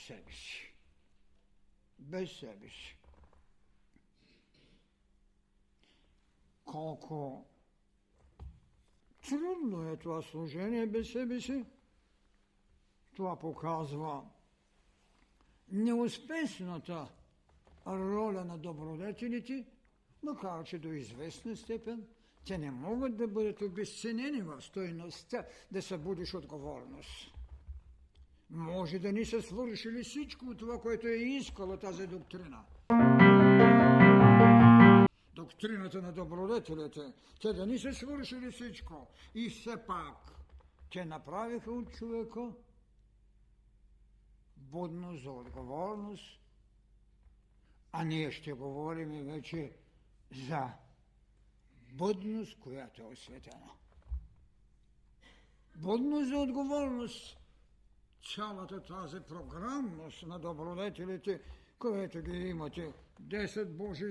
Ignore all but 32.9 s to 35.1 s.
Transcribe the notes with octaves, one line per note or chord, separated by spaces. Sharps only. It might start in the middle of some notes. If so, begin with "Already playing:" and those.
Already playing: A#3
C3
G3
C3
A#3
C3
G3
A#2
A#3
A#2
G3